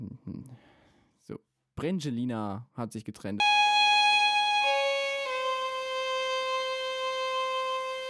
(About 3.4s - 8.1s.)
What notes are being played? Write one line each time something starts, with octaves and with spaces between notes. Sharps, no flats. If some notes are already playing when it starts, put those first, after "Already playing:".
Already playing: G#5
C#5
C5